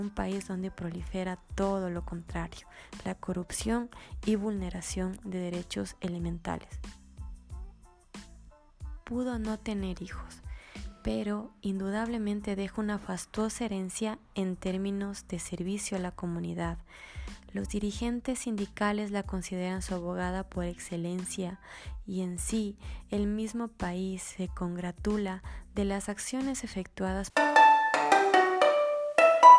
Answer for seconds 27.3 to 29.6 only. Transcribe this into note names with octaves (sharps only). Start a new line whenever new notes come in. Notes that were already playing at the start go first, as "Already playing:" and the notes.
D4
A5
D3
G4
F#4
D5
E5
B5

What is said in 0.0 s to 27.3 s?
un país donde prolifera todo lo contrario, la corrupción y vulneración de derechos elementales. Pudo no tener hijos, pero indudablemente deja una fastuosa herencia en términos de servicio a la comunidad. Los dirigentes sindicales la consideran su abogada por excelencia y en sí el mismo país se congratula de las acciones efectuadas